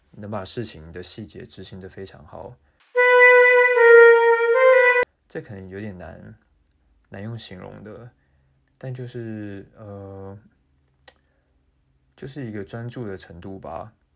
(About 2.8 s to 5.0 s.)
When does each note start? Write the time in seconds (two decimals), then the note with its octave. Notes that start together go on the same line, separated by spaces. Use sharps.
2.95 B4
3.75 A#4
4.53 C5
4.73 B4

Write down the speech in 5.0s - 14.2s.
这可能有点难难用形容的，但就是呃，就是一个专注的程度吧。